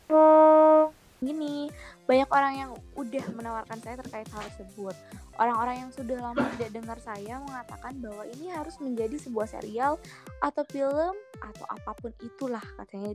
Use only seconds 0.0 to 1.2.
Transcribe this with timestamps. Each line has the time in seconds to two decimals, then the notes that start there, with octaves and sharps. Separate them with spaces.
0.12 D#4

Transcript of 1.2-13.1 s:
gini, banyak orang yang udah menawarkan saya terkait hal tersebut. Orang-orang yang sudah lama tidak dengar saya mengatakan bahwa ini harus menjadi sebuah serial atau film atau apa pun itulah katanya.